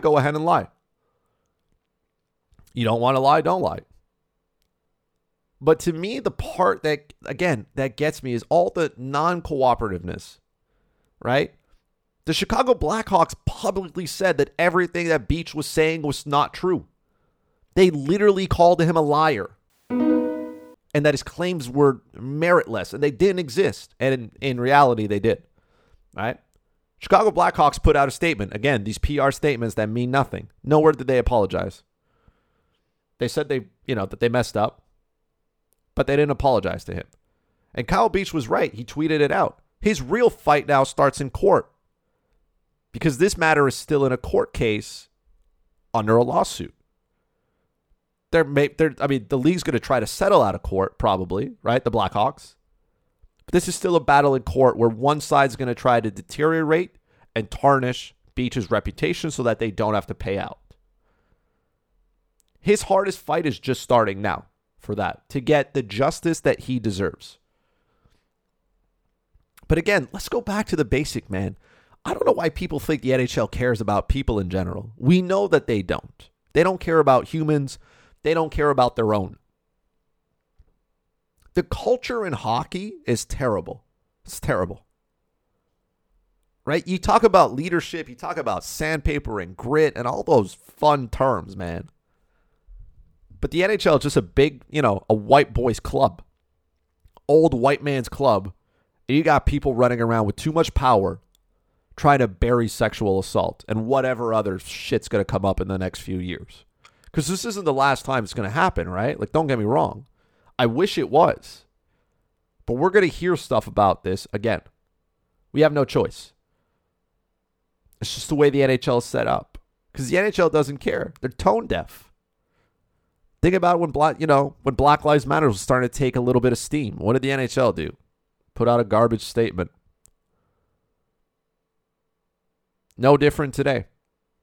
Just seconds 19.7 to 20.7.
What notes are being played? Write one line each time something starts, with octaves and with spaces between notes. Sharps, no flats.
B3
D#4
B4